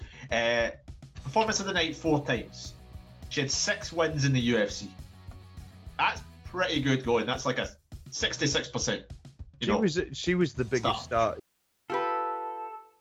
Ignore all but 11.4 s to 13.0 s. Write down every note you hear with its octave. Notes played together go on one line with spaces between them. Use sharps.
F4 G4 A4 B4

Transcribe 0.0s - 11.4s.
uh, performance of the night four times. She had six wins in the UFC. That's pretty good going. That's like a 66%. You She know, was she was the biggest star.